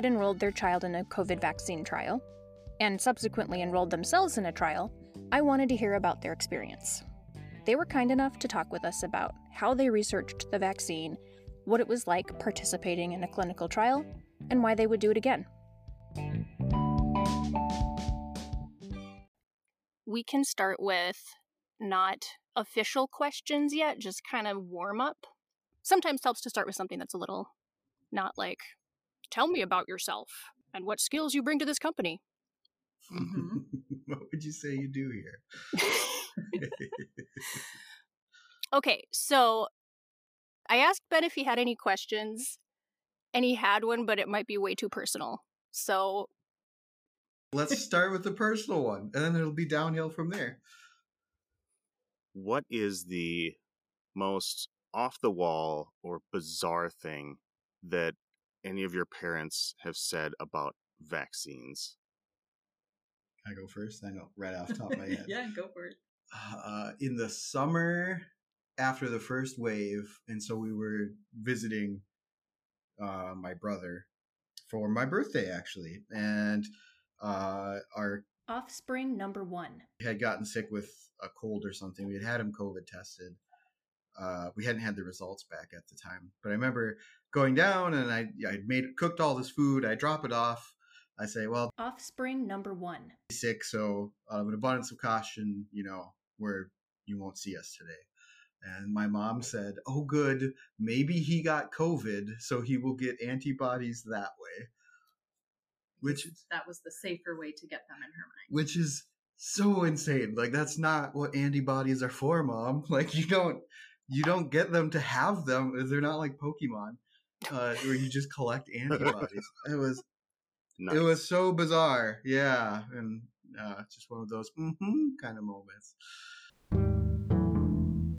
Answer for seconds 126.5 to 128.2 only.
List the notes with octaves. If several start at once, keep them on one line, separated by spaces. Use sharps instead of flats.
D#2 G#2 G3
E2 A2 E3 F#3 A3
F1 G#3 D4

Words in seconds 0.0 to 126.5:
enrolled their child in a COVID vaccine trial, and subsequently enrolled themselves in a trial, I wanted to hear about their experience. They were kind enough to talk with us about how they researched the vaccine what it was like participating in a clinical trial, and why they would do it again. We can start with not official questions yet, just kind of warm up. Sometimes helps to start with something that's a little not like, tell me about yourself and what skills you bring to this company. Mm-hmm. what would you say you do here? okay, so I asked Ben if he had any questions, and he had one, but it might be way too personal. So let's start with the personal one, and then it'll be downhill from there. What is the most off the wall or bizarre thing that any of your parents have said about vaccines? Can I go first? I know right off top of my head. yeah, go for it. Uh, in the summer after the first wave, and so we were visiting uh, my brother for my birthday actually, and uh, our offspring number one had gotten sick with a cold or something. We had had him COVID tested. Uh, we hadn't had the results back at the time, but I remember going down and I I made cooked all this food. I drop it off. I say, well, offspring number one sick, so out of an abundance of caution, you know, where you won't see us today. And my mom said, Oh, good. Maybe he got COVID, so he will get antibodies that way. Which that was the safer way to get them in her mind. Which is so insane. Like that's not what antibodies are for, mom. Like you don't you don't get them to have them. They're not like Pokemon, uh, where you just collect antibodies. it was nice. it was so bizarre. Yeah, and uh, just one of those mm-hmm kind of moments.